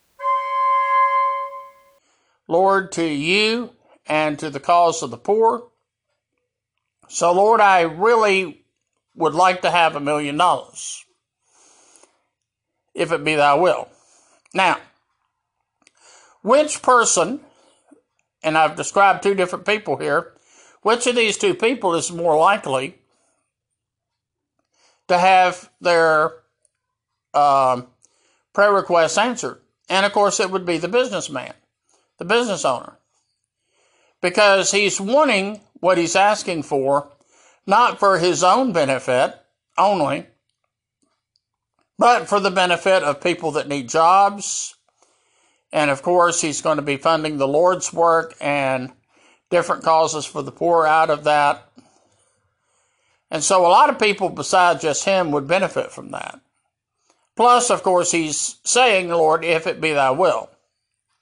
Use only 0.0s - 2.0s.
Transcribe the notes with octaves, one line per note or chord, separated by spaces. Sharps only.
C#5 C6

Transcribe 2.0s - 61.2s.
Lord, to you and to the cause of the poor. So, Lord, I really would like to have a million dollars, if it be thy will. Now, which person, and I've described two different people here, which of these two people is more likely to have their um, prayer requests answered. And of course, it would be the businessman, the business owner. Because he's wanting what he's asking for, not for his own benefit only, but for the benefit of people that need jobs. And of course, he's going to be funding the Lord's work and different causes for the poor out of that. And so a lot of people besides just him would benefit from that. Plus, of course, he's saying, Lord, if it be thy will.